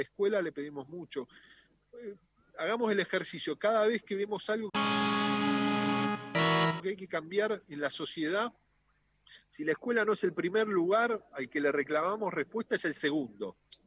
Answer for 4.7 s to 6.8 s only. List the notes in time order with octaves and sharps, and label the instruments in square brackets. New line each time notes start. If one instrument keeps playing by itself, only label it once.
[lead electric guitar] B1 C#4 [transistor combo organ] G#3
[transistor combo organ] E3 A#4 B5 [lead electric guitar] F#4 D5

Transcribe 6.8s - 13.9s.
que hay que cambiar en la sociedad, si la escuela no es el primer lugar al que le reclamamos respuesta, es el segundo.